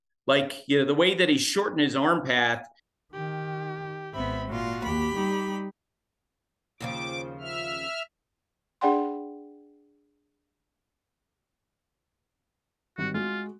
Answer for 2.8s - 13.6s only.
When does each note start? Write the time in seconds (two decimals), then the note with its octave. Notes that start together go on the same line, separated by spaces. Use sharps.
3.14 D#3 G4
4.15 G#1 B3 C4 E5 B5
4.48 A#2 F4 F#4
4.83 D#2 G4 B5
5.15 G3 D#4
6.80 D#2 C#3 F3 D6
7.40 E5 F6
8.81 D4 G#4 D5 F#5 G5 C6
12.98 G#1 G3 F#4
13.14 G#3 F4 F#4